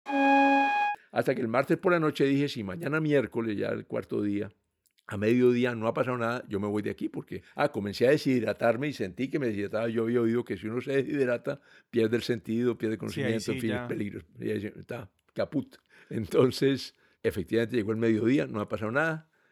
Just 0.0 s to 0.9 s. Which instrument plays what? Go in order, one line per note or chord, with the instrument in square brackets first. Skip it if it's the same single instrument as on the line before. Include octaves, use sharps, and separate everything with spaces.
[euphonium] C#4 [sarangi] G#5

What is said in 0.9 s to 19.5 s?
Hasta que el martes por la noche dije, si mañana miércoles, ya el cuarto día, a mediodía no ha pasado nada, yo me voy de aquí porque, ah, comencé a deshidratarme y sentí que me deshidrataba. Yo había oído que si uno se deshidrata, pierde el sentido, pierde conocimiento, sí, en fin, es peligro. Está caput. Entonces, efectivamente llegó el mediodía, no ha pasado nada.